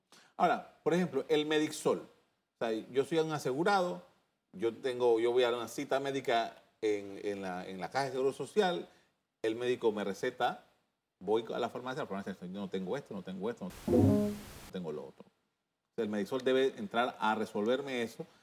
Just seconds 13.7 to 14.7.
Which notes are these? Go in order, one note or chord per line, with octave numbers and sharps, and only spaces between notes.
F2
B3
G#2
C#3
G#3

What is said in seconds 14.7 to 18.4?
tengo lo otro. El Medixol debe entrar a resolverme eso